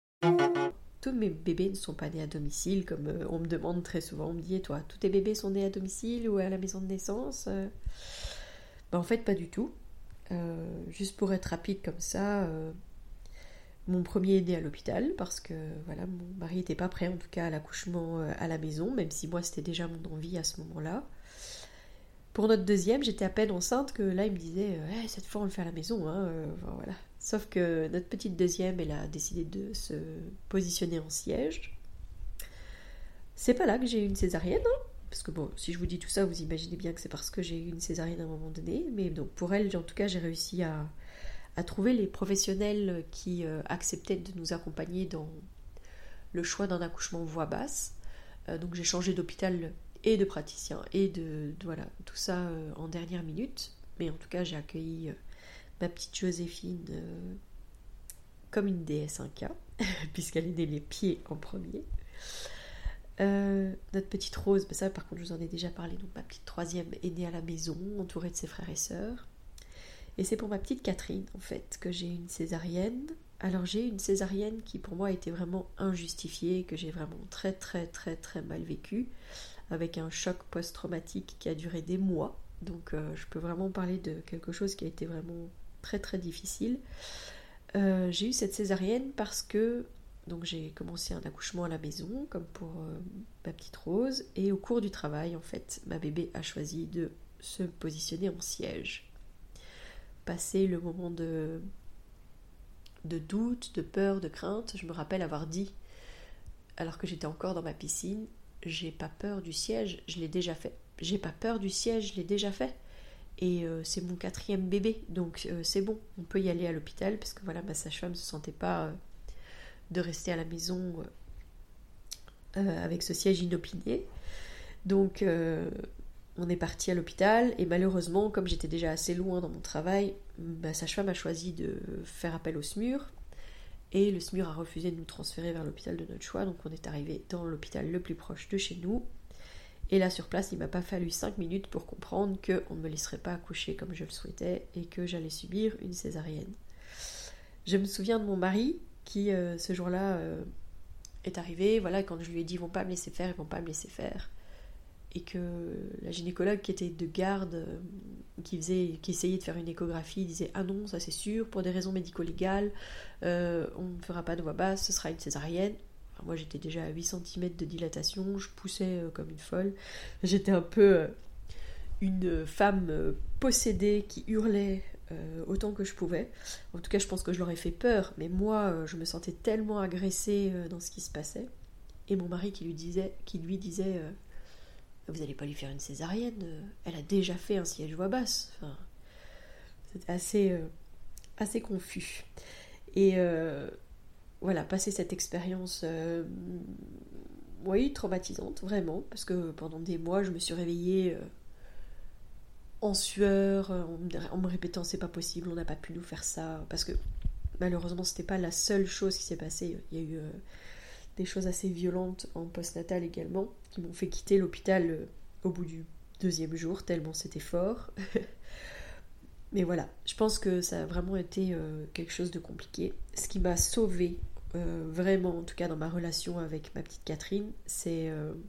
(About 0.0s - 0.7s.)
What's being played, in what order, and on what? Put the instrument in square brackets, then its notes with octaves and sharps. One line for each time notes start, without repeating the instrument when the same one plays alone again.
[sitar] E3 [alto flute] F4
[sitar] C#3
C#3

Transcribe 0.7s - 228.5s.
tous mes bébés ne sont pas nés à domicile, comme euh, on me demande très souvent. On me dit, et toi, tous tes bébés sont nés à domicile ou à la maison de naissance ben, En fait, pas du tout. Euh, juste pour être rapide comme ça, mon premier est né à l'hôpital parce que voilà, mon mari n'était pas prêt en tout cas à l'accouchement à la maison, même si moi c'était déjà mon envie à ce moment-là. Pour notre deuxième, j'étais à peine enceinte que là il me disait eh, cette fois on le fait à la maison. Hein, voilà. Sauf que notre petite deuxième, elle a décidé de se positionner en siège. C'est pas là que j'ai eu une césarienne, hein, parce que si je vous dis tout ça, vous imaginez bien que c'est parce que j'ai eu une césarienne à un moment donné. Mais donc pour elle, en tout cas, j'ai réussi à, trouver les professionnels qui euh, acceptaient de nous accompagner dans le choix d'un accouchement voix basse. Euh, donc j'ai changé d'hôpital et de praticien et de, voilà tout ça euh, en dernière minute. Mais en tout cas, j'ai accueilli ma petite Joséphine, euh, comme une déesse inca, puisqu'elle est née les pieds en premier. Euh, notre petite Rose, ben ça par contre je vous en ai déjà parlé, donc ma petite troisième est née à la maison, entourée de ses frères et sœurs. Et c'est pour ma petite Catherine en fait que j'ai une césarienne. Alors j'ai une césarienne qui pour moi a été vraiment injustifiée, que j'ai vraiment très très très très mal vécue, avec un choc post-traumatique qui a duré des mois. Donc euh, je peux vraiment parler de quelque chose qui a été vraiment très très difficile. Euh, j'ai eu cette césarienne parce que donc j'ai commencé un accouchement à la maison, comme pour euh, ma petite Rose, et au cours du travail, en fait, ma bébé a choisi de se positionner en siège. Passé le moment de, de doute, de peur, de crainte, je me rappelle avoir dit, alors que j'étais encore dans ma piscine, j'ai pas peur du siège, je l'ai déjà fait. J'ai pas peur du siège, je l'ai déjà fait. Et euh, c'est mon quatrième bébé, donc euh, c'est bon, on peut y aller à l'hôpital, parce que voilà, ma sage-femme ne se sentait pas de rester à la maison euh, avec ce siège inopiné. Donc euh, on est parti à l'hôpital et malheureusement, comme j'étais déjà assez loin dans mon travail, ma sage-femme a choisi de faire appel au SMUR et le SMUR a refusé de nous transférer vers l'hôpital de notre choix. Donc on est arrivé dans l'hôpital le plus proche de chez nous. Et là sur place, il m'a pas fallu 5 minutes pour comprendre qu'on ne me laisserait pas accoucher comme je le souhaitais et que j'allais subir une césarienne. Je me souviens de mon mari qui euh, ce jour-là euh, est arrivé, voilà, quand je lui ai dit ils vont pas me laisser faire, ils vont pas me laisser faire. Et que la gynécologue qui était de garde, euh, qui, qui essayait de faire une échographie, disait Ah non, ça c'est sûr, pour des raisons médico-légales, on ne fera pas de voix basse, ce sera une césarienne. Moi j'étais déjà à 8 cm de dilatation, je poussais comme une folle. J'étais un peu une femme possédée qui hurlait euh, autant que je pouvais. En tout cas, je pense que je leur ai fait peur, mais moi, euh, je me sentais tellement agressée euh, dans ce qui se passait. Et mon mari qui lui disait, qui lui disait Vous n'allez pas lui faire une césarienne, elle a déjà fait un siège voix basse. Enfin, C'était assez, assez confus. Et voilà, passer cette expérience, oui, traumatisante, vraiment, parce que pendant des mois, je me suis réveillée en sueur, euh, en me répétant c'est pas possible, on n'a pas pu nous faire ça, parce que malheureusement c'était pas la seule chose qui s'est passée, il y a eu euh, des choses assez violentes en postnatal également, qui m'ont fait quitter l'hôpital euh, au bout du deuxième jour, tellement c'était fort. Mais voilà, je pense que ça a vraiment été quelque chose de compliqué. Ce qui m'a sauvée, vraiment en tout cas dans ma relation avec ma petite Catherine, c'est